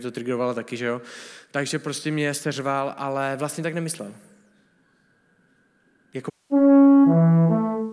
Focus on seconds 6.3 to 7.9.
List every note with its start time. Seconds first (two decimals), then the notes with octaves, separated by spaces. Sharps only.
6.52 C#4
7.07 E3
7.49 A3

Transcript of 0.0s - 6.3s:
to trigrovalo taky, že jo. Takže prostě mě seřval, ale vlastně tak nemyslel. Jako